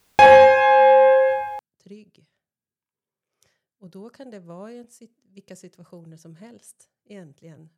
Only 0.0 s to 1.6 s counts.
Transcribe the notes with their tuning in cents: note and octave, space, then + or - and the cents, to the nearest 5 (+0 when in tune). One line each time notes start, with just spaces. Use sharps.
C5 +15 G#5 +0